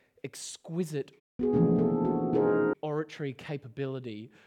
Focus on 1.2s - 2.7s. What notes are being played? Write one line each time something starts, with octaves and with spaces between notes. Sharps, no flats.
B3 F#4 G#4
E3 F3 A3 A#3 D4
F4 A4
C#4 F#4
D#4 F4 G#4 A#4 C5